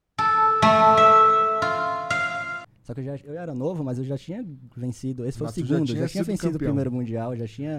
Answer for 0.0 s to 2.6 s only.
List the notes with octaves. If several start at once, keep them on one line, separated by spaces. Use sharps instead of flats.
A4
A3
E5
F4
F5